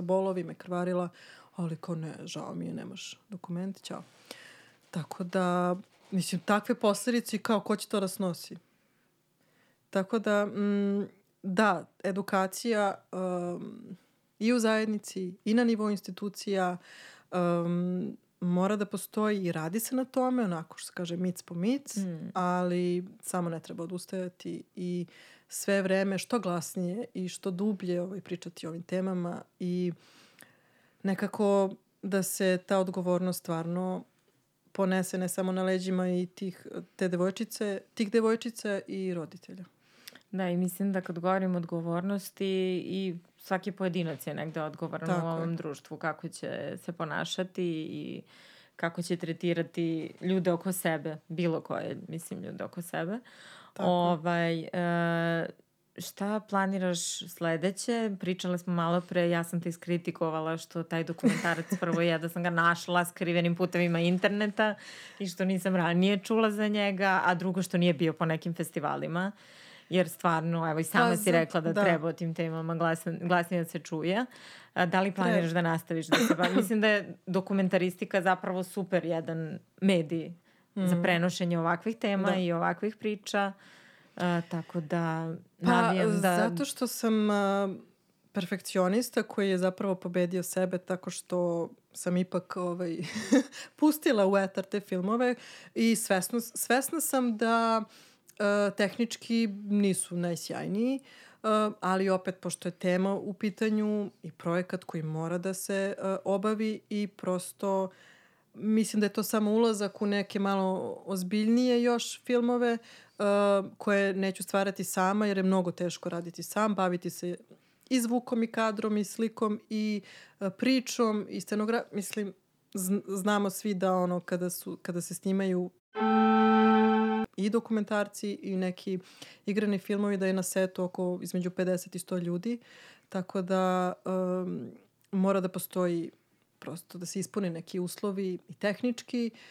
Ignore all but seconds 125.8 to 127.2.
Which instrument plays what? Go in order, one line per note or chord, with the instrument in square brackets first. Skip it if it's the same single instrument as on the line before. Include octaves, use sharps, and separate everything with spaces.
[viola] A3 G5